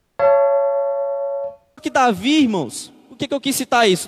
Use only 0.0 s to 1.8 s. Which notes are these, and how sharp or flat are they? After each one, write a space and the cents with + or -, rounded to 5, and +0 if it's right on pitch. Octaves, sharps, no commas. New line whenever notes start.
C#5 +10 F5 -45 A5 +0